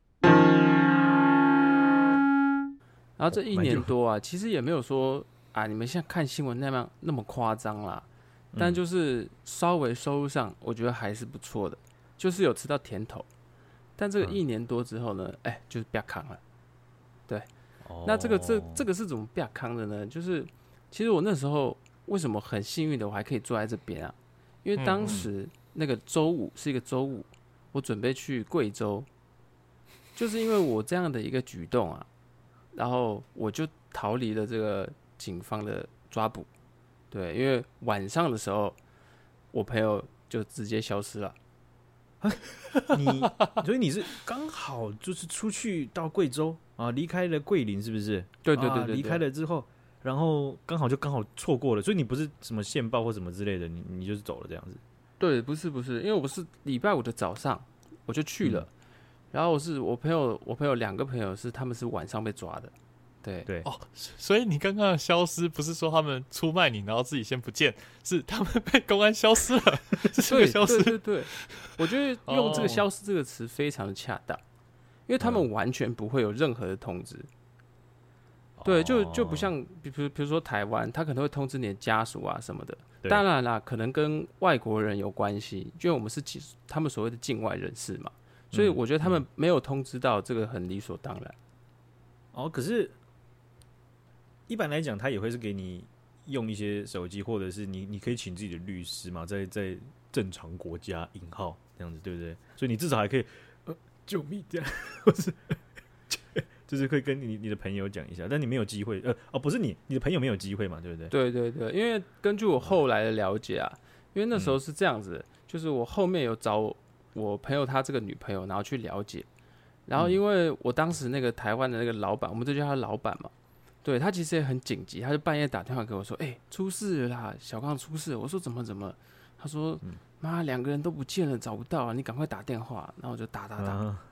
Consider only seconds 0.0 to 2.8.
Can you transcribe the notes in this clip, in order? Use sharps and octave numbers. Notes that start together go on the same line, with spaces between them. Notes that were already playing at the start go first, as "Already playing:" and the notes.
D#3 F3 C#4